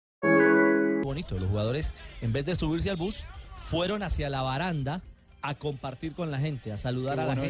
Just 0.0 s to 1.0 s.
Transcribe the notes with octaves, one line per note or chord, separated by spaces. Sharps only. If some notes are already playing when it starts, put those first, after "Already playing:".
E3 G#3 C#4 G#4 C#5
B4